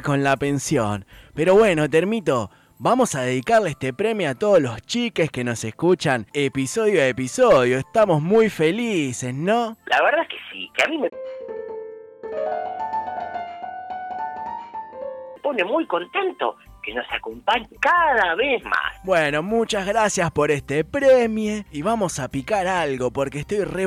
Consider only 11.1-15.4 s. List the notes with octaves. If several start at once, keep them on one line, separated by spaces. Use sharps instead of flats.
C5
A#4
A4
A#4
A4
A4
D#5
C#5
F#5
F5
F#5
A5
A5
F#5
F5
F#5
F5
F#5
F#5
F#5
A5
A5
A#5
A5
C5
C#5